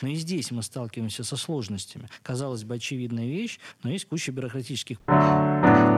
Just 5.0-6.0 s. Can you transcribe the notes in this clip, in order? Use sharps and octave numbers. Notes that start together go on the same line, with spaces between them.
D3 F#3 A3
A2 F#3 B3 D4